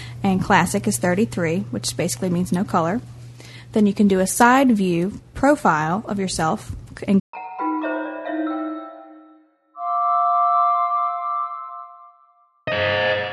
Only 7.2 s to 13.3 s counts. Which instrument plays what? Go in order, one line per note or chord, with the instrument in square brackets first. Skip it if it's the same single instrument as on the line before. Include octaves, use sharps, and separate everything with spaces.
[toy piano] F#5 A5 A#5
D#4 F4 G4 B4 G5 B5
F4 C5 C#5 E5 A#5 D6
D5
D#4 E4 C#5 E5 F5 A5
G5 E6
[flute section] F5 C6 D6 E6
[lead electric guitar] C5 D#5